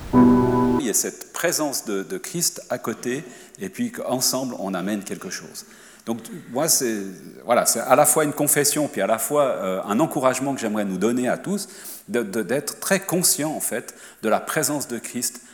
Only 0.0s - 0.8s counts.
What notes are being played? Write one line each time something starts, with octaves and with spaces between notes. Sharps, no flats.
B2 G3 B3 E4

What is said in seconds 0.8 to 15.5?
il y ait cette présence de, Christ à côté, et puis qu'ensemble on amène quelque chose. Donc moi, c'est voilà, à la fois une confession, puis à la fois euh, un encouragement que j'aimerais nous donner à tous, d'être très conscient, en fait, de la présence de Christ